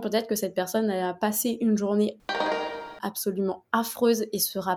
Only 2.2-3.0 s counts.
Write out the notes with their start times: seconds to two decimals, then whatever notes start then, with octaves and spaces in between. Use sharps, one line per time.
2.29 G4
2.35 A#4
2.40 D#4
2.46 G#4
2.52 A#4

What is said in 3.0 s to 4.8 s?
absolument affreuse et sera